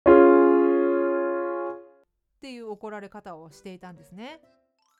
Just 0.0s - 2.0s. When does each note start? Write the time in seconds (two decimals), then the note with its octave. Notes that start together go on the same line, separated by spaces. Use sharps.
0.06 C#4 F4 G#4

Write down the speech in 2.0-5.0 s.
っていう怒られ方をしていたんですね。